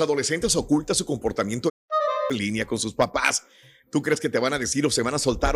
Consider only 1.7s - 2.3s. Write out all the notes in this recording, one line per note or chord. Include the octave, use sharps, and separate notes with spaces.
D#5
D5
C5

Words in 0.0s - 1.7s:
adolescentes oculta su comportamiento